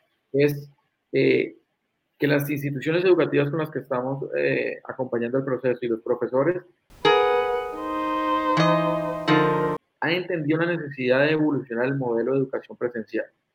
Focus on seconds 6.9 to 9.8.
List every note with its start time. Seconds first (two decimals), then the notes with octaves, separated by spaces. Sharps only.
7.05 G#4 A#4 B4 F#5
7.77 D#4 C5
8.57 E3 D#5
9.28 D3 F3 D#4 A#4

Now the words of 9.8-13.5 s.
ha entendido la necesidad de evolucionar el modelo de educación presencial,